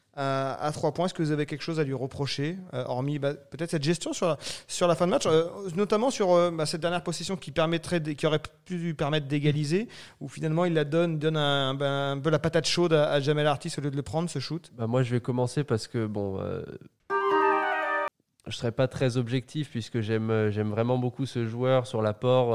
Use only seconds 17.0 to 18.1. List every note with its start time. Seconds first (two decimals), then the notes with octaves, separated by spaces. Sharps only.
17.10 G4 A#5
17.21 C6
17.30 D#4 G4 A#5
17.42 A5
17.52 G5
17.63 F#5
17.73 D#5
17.83 D5